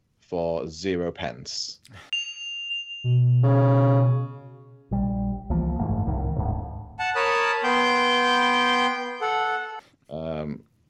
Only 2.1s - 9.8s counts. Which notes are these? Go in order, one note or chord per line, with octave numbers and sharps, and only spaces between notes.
F7
B2
C#3
A#1 G3
C2 E3 F3 A#3
F#1 G#2 A3
C2 A2 D#3
D1 G#2
F#5 A5
A#4 C#5 A5 B5 D#6
B3 G5 C6 G6
A4 F#5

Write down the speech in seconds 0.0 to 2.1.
for zero pence?